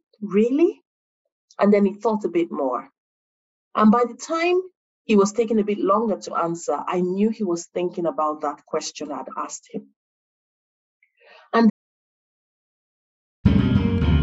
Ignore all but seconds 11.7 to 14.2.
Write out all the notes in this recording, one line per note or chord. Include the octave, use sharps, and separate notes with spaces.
F#2 G3 A3 C#4
B2 G3
F#2 A#3
D2 C3 F3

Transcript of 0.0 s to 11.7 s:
really? And then he thought a bit more. And by the time he was taking a bit longer to answer, I knew he was thinking about that question I'd asked him. And